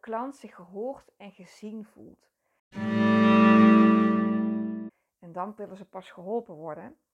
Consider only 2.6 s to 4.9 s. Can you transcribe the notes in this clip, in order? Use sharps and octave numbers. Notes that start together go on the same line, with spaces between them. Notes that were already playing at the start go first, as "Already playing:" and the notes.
A2 G3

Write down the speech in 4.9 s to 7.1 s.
En dan willen ze pas geholpen worden.